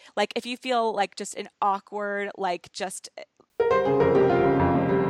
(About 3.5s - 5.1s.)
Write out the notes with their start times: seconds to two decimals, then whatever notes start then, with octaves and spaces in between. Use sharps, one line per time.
3.60 A#4
3.71 G3 C5
3.85 C#3 G#4
4.00 F2 A#4
4.15 F1 G4
4.30 G3 F4
4.45 C#3
4.59 F2
4.75 F1
4.89 G3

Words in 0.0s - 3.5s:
like, if you feel like just an awkward, like, just